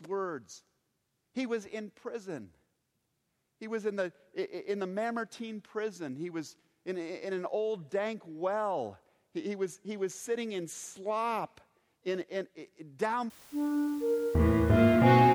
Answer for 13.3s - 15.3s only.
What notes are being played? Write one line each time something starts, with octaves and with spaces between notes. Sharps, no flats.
D4
A#4
E2 A2 E3
G#2 A#3 F4 E5
B2 C4 D#4 F#4 G#5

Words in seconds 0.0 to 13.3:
words, he was in prison. He was in the, in the Mamertine prison. He was in, in an old dank well. He, he, was, he was sitting in slop in, in, in, down